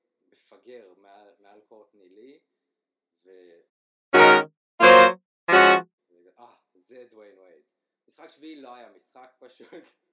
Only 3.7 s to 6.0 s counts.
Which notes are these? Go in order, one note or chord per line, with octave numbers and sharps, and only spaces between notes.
D#3 G#3 C#4 F#4 A#4
F#3 A#3 F4 C5
F3 G#3 C#4 F#4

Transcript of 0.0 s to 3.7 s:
מפגר מעל, מעל קורטני לי, ו...